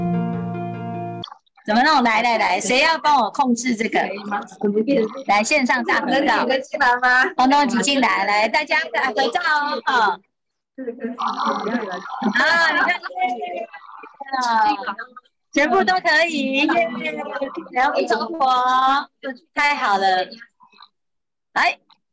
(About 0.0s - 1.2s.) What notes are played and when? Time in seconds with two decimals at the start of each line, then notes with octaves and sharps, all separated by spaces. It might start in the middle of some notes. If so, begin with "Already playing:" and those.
Already playing: A#2 F3 F4
0.13 A#3
0.33 A#2
0.54 F4
0.74 A#3
0.94 F4